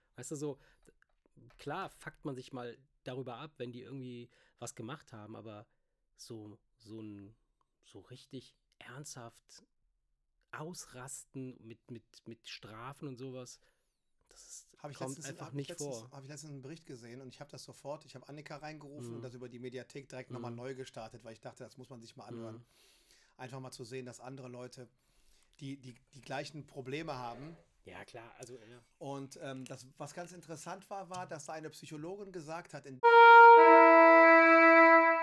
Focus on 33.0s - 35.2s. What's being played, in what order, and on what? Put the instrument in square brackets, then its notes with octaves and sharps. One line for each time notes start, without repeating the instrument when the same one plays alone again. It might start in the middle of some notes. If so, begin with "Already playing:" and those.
[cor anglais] A#4
E4